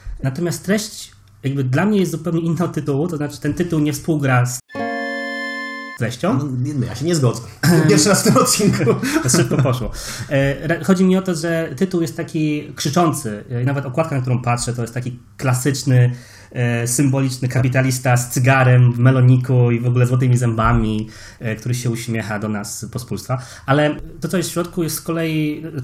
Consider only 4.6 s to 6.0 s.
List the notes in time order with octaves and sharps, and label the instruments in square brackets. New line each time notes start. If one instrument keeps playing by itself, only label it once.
[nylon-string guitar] A#3 C#4 [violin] C6 A6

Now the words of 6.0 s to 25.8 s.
treścią. No, nie, ja się nie zgodzę. Pierwszy raz w tym odcinku. To szybko poszło. E, Chodzi mi o to, że tytuł jest taki krzyczący. E, Nawet okładka, na którą patrzę, to jest taki klasyczny, e, symboliczny kapitalista z cygarem w meloniku i w ogóle złotymi zębami, który się uśmiecha do nas pospólstwa. Ale to, co jest w środku, jest z kolei